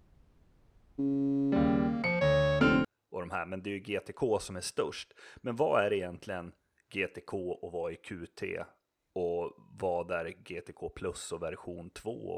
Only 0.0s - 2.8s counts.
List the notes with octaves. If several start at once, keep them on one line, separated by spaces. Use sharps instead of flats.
C#3
D#2 G3 A#3
F3 C#7
D2 C#5
F1 D3 C4 A4 F6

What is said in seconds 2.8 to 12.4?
och de här, men det är ju GTK som är störst. Men vad är egentligen GTK och vad är QT och vad är GTK plus och version 2